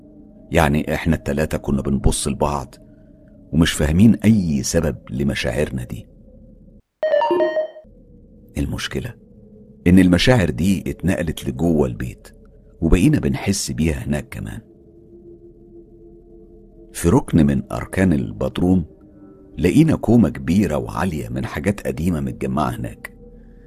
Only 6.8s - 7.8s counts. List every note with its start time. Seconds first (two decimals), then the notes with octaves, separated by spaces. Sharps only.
7.03 D#5
7.12 D5
7.21 A#5
7.31 F4
7.40 D#5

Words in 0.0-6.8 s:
يعني إحنا التلاتة كنا بنبص لبعض ومش فاهمين أي سبب لمشاعرنا دي.